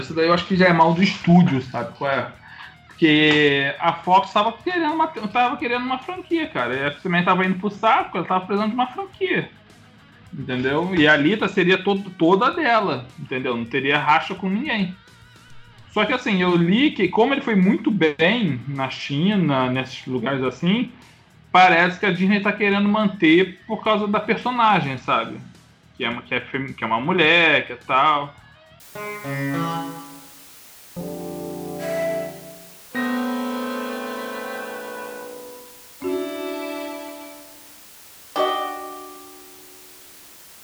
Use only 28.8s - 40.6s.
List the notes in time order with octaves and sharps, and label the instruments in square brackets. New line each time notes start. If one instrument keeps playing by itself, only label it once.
[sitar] G#3
C#3
E3
[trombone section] F2 D3 G3 [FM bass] F3
[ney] E5
[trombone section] A#1 B4 [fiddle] A3 C#5 [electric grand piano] B3 A#6 [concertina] C4 G5
[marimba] C#4 F#4 [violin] D4 E4
[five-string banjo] D4 F#4 D#5 [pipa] G4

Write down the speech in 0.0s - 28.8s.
Isso daí eu acho que já é mal do estúdio, sabe? Qual é? Porque a Fox tava querendo uma, tava querendo uma franquia, cara. E a também tava indo pro saco, ela tava precisando de uma franquia. Entendeu? E a Alita seria todo, toda dela, entendeu? Não teria racha com ninguém. Só que assim, eu li que como ele foi muito bem na China, nesses lugares assim, parece que a Disney tá querendo manter por causa da personagem, sabe? Que é que é, que é uma mulher, que é tal.